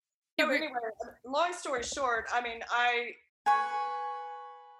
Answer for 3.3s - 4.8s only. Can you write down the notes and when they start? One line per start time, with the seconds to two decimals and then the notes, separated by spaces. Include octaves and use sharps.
3.46 B4 G#5 C#6